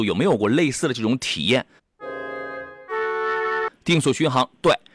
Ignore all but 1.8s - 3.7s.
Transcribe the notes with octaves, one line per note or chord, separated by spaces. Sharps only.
D#2 C#3 E3 G#4 C5
F#4 A4